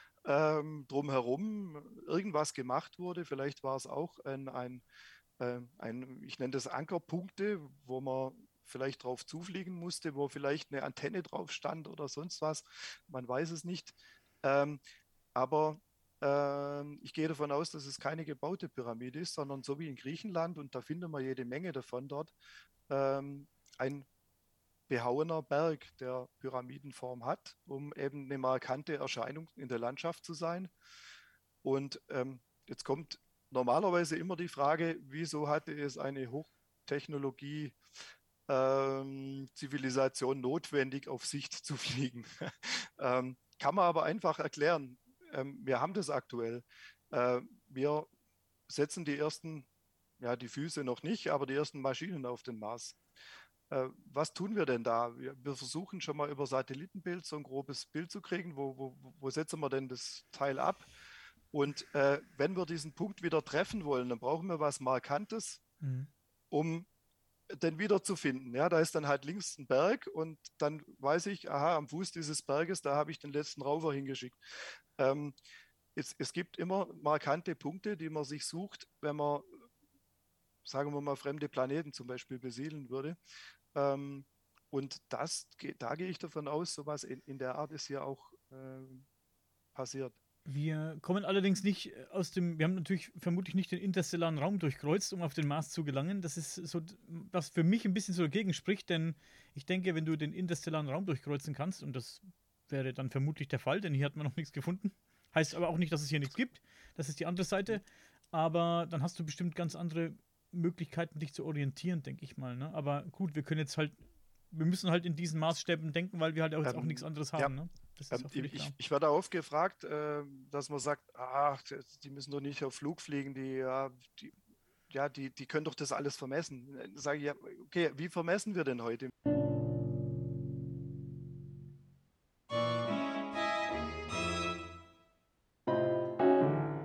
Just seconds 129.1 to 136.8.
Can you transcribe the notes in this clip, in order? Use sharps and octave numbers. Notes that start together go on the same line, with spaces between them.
F#1 A#2 C#3 D4
A#2 E3 D5 C#6
G#3 C#4 E4
E4 D#5 E5 G#5
D#2 G#4
F2 E4 E5 D#6 E6
A2 C3 C4 F4 D#5 B5
C#4 D#4 F#4 G#4 E5 G#5
A1 D3